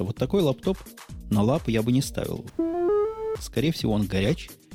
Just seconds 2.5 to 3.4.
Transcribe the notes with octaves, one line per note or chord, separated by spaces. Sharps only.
E4
F4
G#4
A4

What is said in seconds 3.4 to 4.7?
Скорее всего, он горяч,